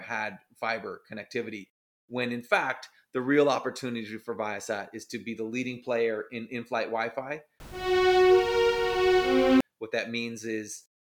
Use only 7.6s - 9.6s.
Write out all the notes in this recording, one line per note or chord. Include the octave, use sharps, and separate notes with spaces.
F#4
A#4
F#4
C4